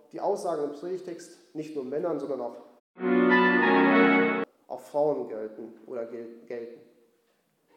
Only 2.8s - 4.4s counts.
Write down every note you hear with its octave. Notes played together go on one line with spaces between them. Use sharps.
F#3 B3 D4 F4
A5 B5
D#3 F#3 A3 C#4 G#5 A#5
E5 F#5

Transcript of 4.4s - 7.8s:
auch Frauen gelten oder gelten.